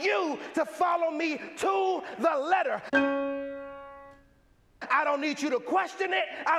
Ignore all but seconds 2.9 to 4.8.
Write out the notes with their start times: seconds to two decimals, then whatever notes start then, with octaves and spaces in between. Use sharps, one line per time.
2.93 C#4 G6 D#7